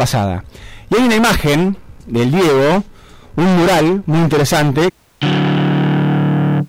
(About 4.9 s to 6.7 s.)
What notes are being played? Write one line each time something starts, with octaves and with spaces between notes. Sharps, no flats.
D3 F#3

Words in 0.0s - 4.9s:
pasada. Y hay una imagen del Diego, un mural muy interesante